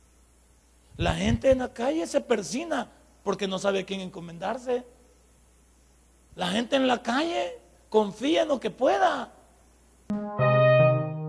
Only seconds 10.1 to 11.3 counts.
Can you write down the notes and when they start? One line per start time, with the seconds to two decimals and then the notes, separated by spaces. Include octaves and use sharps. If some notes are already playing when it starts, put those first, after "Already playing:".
Already playing: G#3
10.39 C3 D#5
10.79 D#3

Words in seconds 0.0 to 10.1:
La gente en la calle se persina porque no sabe a quién encomendarse. La gente en la calle confía en lo que pueda.